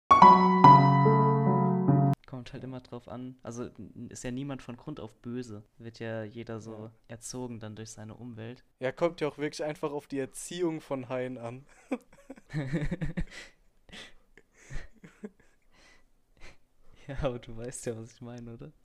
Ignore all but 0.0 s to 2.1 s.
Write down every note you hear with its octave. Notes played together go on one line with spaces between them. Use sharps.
C#6
F#3 B5
C#3 B5
A3
F#3
C#3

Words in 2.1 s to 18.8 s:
Kommt halt immer drauf an. Also ist ja niemand von Grund auf böse. Wird ja jeder so ja. erzogen dann durch seine Umwelt. Ja, kommt ja auch wirklich einfach auf die Erziehung von Haien an. Ja, aber du weißt ja, was ich meine, oder?